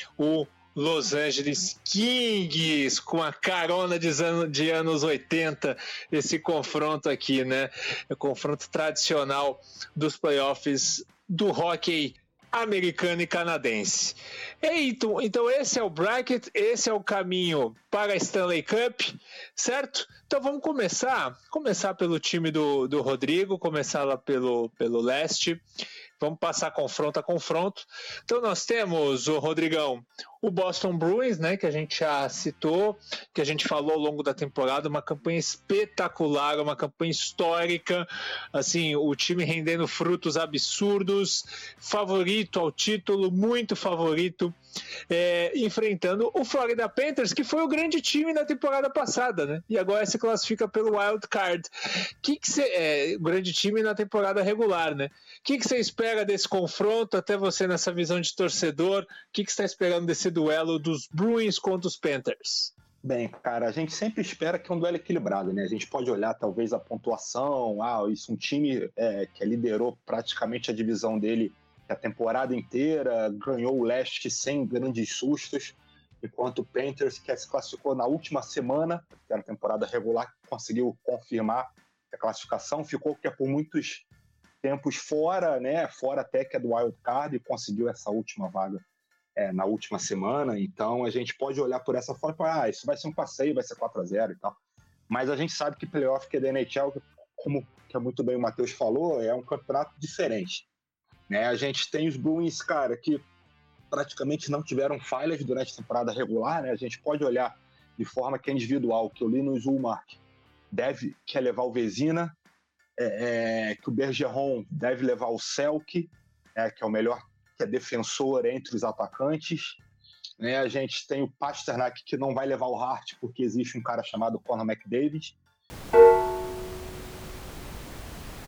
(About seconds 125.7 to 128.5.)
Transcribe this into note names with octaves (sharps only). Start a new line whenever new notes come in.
F#4 A#4 E5 A5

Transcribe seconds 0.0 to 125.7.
o Los Angeles Kings com a carona de, anos, de anos 80, esse confronto aqui, né? O confronto tradicional dos playoffs do hockey americano e canadense. Então, então esse é o bracket, esse é o caminho para a Stanley Cup, certo? Então vamos começar, começar pelo time do, do Rodrigo, começar lá pelo, pelo leste. Vamos passar confronto a confronto. Então nós temos o Rodrigão, o Boston Bruins, né, que a gente já citou, que a gente falou ao longo da temporada, uma campanha espetacular, uma campanha histórica, assim, o time rendendo frutos absurdos, favorito ao título, muito favorito, é, enfrentando o Florida Panthers, que foi o grande time na temporada passada, né? E agora se classifica pelo Wild Card. Que que cê, é, grande time na temporada regular, né? O que você espera desse confronto? Até você nessa visão de torcedor, o que você está esperando desse duelo dos Bruins contra os Panthers? Bem, cara, a gente sempre espera que é um duelo equilibrado, né? A gente pode olhar talvez a pontuação, ah, isso um time é, que liderou praticamente a divisão dele a temporada inteira, ganhou o leste sem grandes sustos, enquanto o Panthers, que se classificou na última semana, que era temporada regular, conseguiu confirmar a classificação, ficou que é por muitos tempos fora, né? Fora até que é do wild card e conseguiu essa última vaga é, na última semana, então a gente pode olhar por essa forma ah, isso vai ser um passeio, vai ser 4 a 0 e tal. Mas a gente sabe que playoff que é da NHL como que é muito bem o Matheus falou, é um campeonato diferente. Né? A gente tem os Bruins, cara, que praticamente não tiveram falhas durante a temporada regular, né? A gente pode olhar de forma que é individual, que o Linus Ulmark deve quer levar o Vezina, é, é, que o Bergeron deve levar o Selk, é, que é o melhor, que é defensor entre os atacantes. Né? A gente tem o Pasternak, que não vai levar o Hart, porque existe um cara chamado Conor McDavid